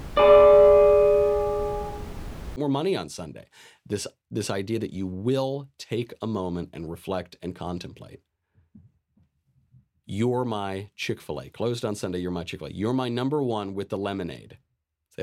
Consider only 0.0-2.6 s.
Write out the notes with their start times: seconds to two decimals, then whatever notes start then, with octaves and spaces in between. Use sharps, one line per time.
0.17 G#4 D5